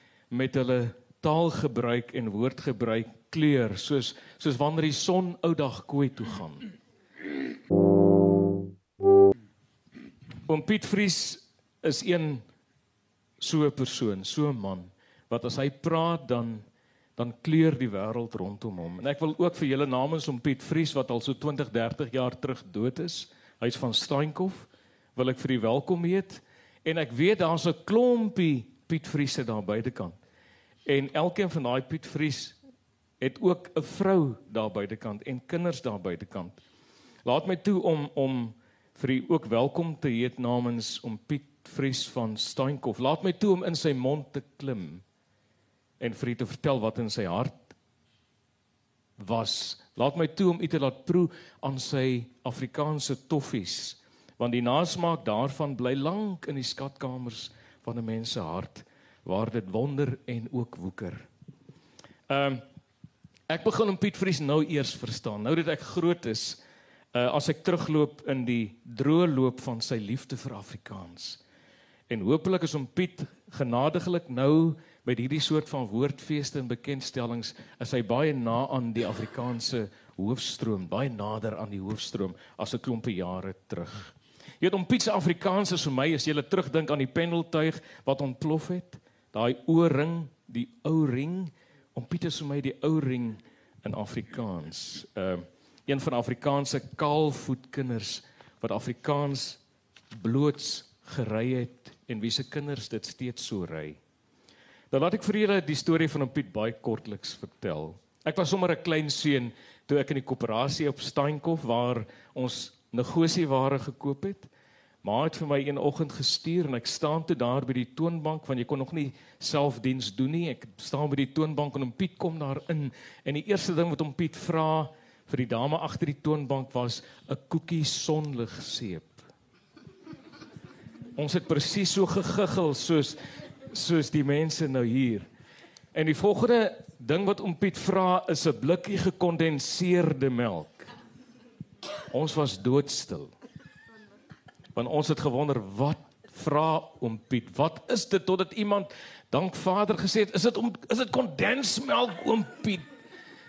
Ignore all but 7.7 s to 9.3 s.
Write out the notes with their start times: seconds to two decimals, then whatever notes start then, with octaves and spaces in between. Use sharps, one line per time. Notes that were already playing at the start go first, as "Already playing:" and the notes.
Already playing: G2 F3
9.01 G2 G4